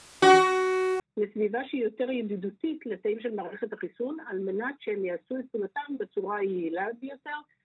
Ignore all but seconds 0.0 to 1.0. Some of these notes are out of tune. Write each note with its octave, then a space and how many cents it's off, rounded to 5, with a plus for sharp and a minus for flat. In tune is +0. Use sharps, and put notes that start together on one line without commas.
F#4 +15